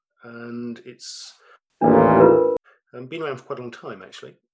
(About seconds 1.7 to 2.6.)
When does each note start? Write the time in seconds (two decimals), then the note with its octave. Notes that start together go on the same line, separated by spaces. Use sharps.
1.81 A1 D#2 A#2 D4
2.20 F4 A#4 B4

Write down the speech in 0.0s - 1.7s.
and it's